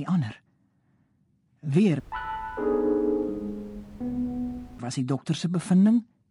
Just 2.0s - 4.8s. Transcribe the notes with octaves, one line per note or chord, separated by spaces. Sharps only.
A5 B5 E6 F#6
B3 D4 D#4 G#4 A4 C5
G#3
C#2 B3